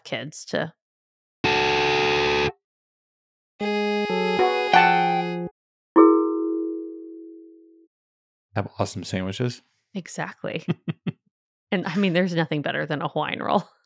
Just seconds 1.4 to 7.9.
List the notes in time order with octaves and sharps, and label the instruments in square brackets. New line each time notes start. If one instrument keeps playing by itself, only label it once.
[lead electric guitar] F#4 A4
[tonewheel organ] G#3 [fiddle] G#4
[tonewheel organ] F#3 A4
[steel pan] F#4 [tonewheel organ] B4 G#5
[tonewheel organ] F3 [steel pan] F#5 A5 [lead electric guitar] G5
[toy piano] E4 F#4 G#4 A#4